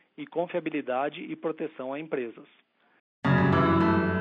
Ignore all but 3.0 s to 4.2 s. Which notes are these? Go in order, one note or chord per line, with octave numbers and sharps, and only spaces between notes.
F#2 C#3
G2
F#2 E3
G2 A3